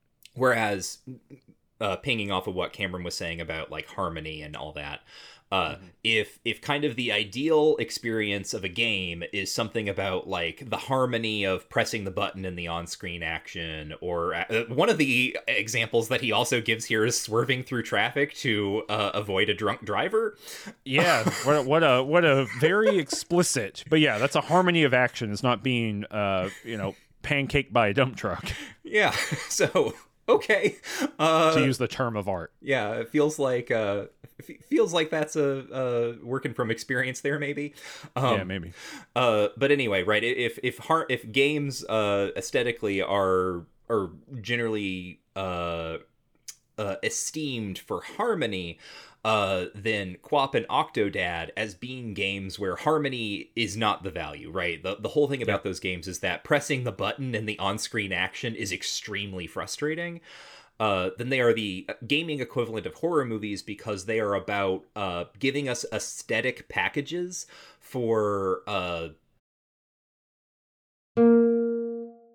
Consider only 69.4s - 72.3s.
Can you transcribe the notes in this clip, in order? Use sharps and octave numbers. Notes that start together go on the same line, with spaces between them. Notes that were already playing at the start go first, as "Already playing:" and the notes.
A#3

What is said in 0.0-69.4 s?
whereas uh, pinging off of what Cameron was saying about like harmony and all that. Uh, if if kind of the ideal experience of a game is something about like the harmony of pressing the button in the on-screen action, or uh, one of the examples that he also gives here is swerving through traffic to uh, avoid a drunk driver. Yeah, what a, what a what a very explicit. But yeah, that's a harmony of action. It's not being uh you know pancaked by a dump truck Yeah, so okay, uh, to use the term of art. yeah, it feels like uh, f- feels like that's a uh, working from experience there, maybe. Um, yeah, maybe. Uh, but anyway, right? If if har- if games uh, aesthetically are are generally uh, uh, esteemed for harmony, uh, then QWOP and Octodad as being games where harmony is not the value, right? The the whole thing about those games is that pressing the button and the on screen action is extremely frustrating. Uh, then they are the gaming equivalent of horror movies because they are about uh, giving us aesthetic packages for uh,